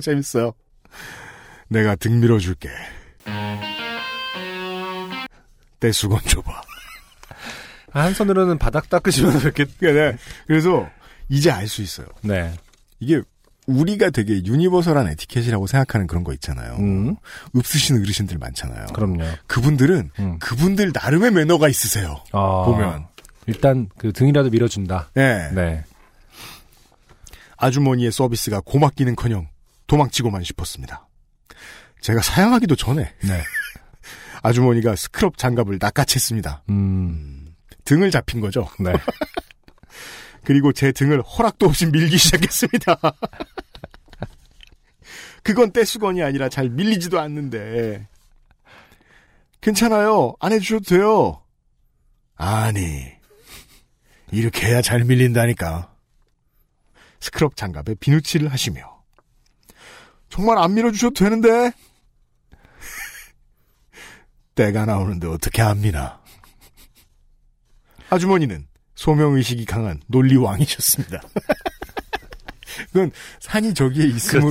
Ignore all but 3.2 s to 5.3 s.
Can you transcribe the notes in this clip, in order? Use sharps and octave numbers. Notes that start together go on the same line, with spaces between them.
G#2
D#4
A#3
C5
F#3
C4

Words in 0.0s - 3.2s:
재밌어요. 내가 등 밀어줄게.